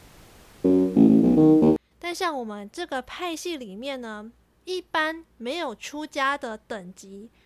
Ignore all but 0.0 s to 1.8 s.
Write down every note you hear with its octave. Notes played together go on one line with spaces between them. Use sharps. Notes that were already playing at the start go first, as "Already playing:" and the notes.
F#2
A1
A1
B1
D#3
D#2